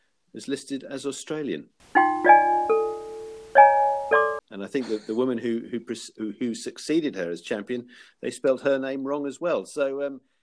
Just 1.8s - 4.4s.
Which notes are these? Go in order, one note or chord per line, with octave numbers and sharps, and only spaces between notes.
D#4 F4 G5 C6
F4 D5 D#5 G#5
A4
C#5 D#5 G#5 A#5
A4 D5 C6 D6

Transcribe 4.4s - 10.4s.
And I think that the woman who, who who succeeded her as champion, they spelled her name wrong as well. So um,